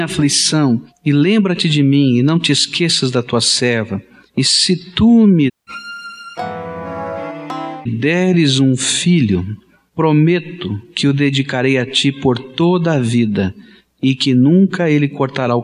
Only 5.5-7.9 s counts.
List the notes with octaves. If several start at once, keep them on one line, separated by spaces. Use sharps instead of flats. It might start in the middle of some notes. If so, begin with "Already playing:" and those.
F6
F2 G#2 E3 A#3 F#5
C#4 C#5
D#3 D4
C4 E4